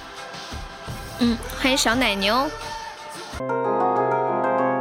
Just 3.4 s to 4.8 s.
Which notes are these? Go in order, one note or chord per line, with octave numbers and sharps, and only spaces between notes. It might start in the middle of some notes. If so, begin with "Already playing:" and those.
Already playing: C3 C5
A#4
F3 G#3 G#4
F#4
C3 G#4
A#4
F3 G#3
C5
C3 C#5